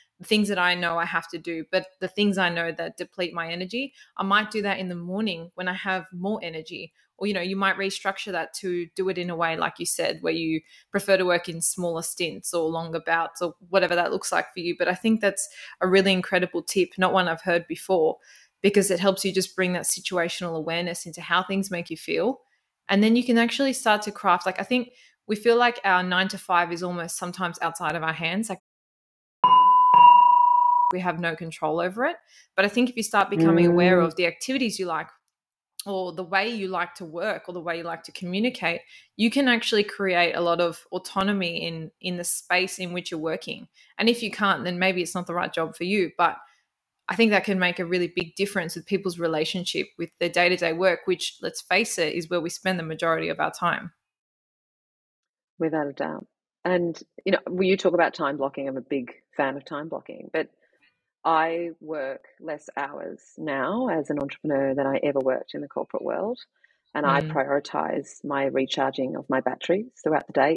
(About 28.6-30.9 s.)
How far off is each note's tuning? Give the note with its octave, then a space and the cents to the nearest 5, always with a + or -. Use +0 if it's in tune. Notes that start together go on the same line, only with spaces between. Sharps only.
B5 +20
B5 -30